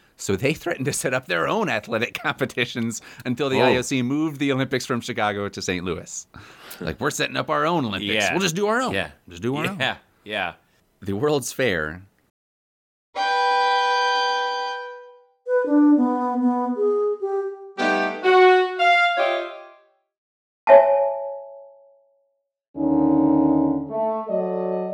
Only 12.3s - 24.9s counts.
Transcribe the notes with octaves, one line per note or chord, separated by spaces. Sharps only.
B4 G5
B4
D4
B3
B3
G#4
G4
G3 A3 B3 D#4 G4
F#4
F5
F4 G4 C#5 D#5 E5
C#5 E5 G#5 A5
D#2 D3 C#4 D#4
A3
F#3 A4 D5 D#5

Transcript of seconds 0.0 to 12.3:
so they threatened to set up their own athletic competitions until the Oh. IOC moved the Olympics from Chicago to St. Louis. Like, we're setting up our own Olympics. Yeah. We'll just do our own. Yeah. Just do our own. Yeah. Yeah. The World's Fair